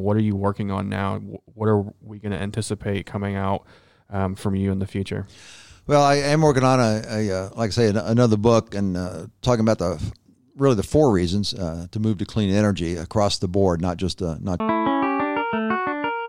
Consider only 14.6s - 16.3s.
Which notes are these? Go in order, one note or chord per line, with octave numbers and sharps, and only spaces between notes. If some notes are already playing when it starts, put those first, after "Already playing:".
Already playing: A3
E4
C#4
G4
D4
A#4
A3
F#4
D4
A#4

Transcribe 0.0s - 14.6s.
What are you working on now? What are we going to anticipate coming out um, from you in the future? Well, I am working on a, a uh, like I say, another book and uh, talking about the really the four reasons uh, to move to clean energy across the board, not just uh, not